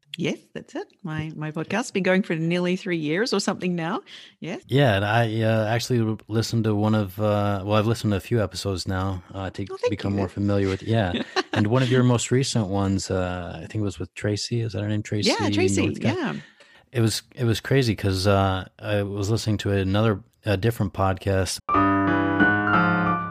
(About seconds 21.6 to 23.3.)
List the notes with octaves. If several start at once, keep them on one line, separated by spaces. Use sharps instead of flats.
D6
G2 D#6
E3
G#2 F#6
F6
F3 E6
D6